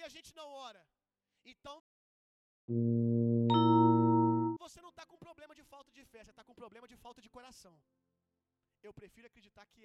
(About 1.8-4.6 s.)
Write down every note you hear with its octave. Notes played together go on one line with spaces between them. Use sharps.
A#2
E4 A#5